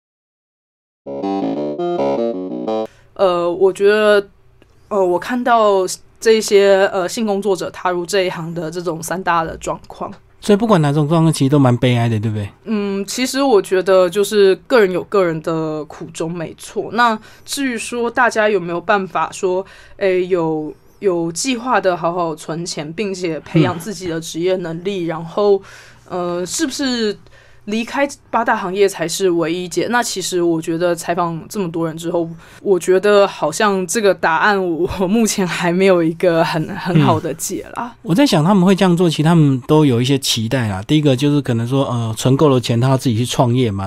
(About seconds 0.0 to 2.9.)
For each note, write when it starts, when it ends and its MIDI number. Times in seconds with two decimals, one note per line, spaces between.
1.06 1.18 37
1.22 1.37 43
1.42 1.52 33
1.56 1.72 38
1.78 1.95 53
1.98 2.15 37
2.17 2.29 46
2.33 2.45 42
2.50 2.63 35
2.67 2.83 45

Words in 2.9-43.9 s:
呃，我觉得呃，我看到这些呃性工作者踏入这一行的这种三大的状况。所以不管哪种状况，其实都蛮悲哀的，对不对？嗯，其实我觉得就是个人有个人的苦衷，没错。那至于说大家有没有办法说，诶，有有计划的好好存钱，并且培养自己的职业能力，然后，呃，是不是？离开八大行业才是唯一解。那其实我觉得采访这么多人之后，我觉得好像这个答案我目前还没有一个很很好的解啦。我在想他们会这样做，其实他们都有一些期待啦。第一个就是可能说，呃，存够了钱，他要自己去创业嘛。